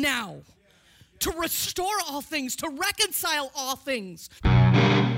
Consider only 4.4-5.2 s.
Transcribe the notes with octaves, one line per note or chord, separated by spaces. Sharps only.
F#2 B2
D3 G3 A#3 C#4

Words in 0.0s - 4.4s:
now to restore all things, to reconcile all things,